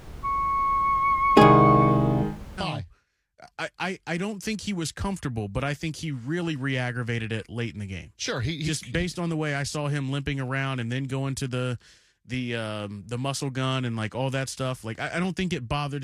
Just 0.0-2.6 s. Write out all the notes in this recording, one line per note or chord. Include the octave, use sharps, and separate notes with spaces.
C#6
C2 D#3 G#3 G#4